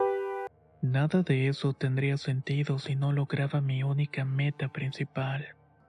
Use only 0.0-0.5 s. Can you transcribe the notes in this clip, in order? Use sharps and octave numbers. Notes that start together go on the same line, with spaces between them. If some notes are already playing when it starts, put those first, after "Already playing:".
Already playing: G4 B4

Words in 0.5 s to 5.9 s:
Nada de eso tendría sentido si no lograba mi única meta principal